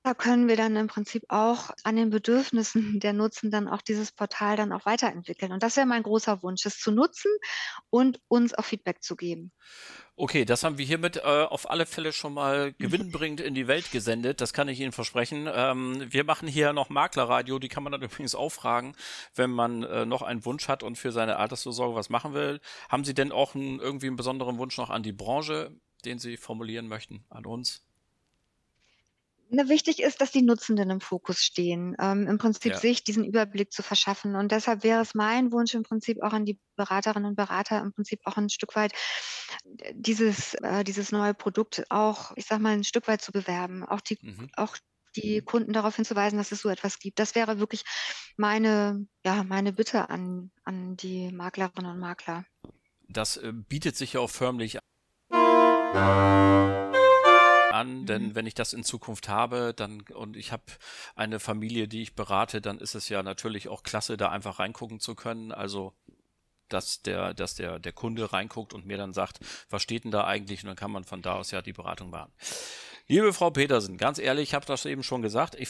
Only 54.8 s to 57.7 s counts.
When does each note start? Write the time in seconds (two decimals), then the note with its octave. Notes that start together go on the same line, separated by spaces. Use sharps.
55.33 A#3 E4 F4
55.94 G2
56.93 C5
57.25 F4 D5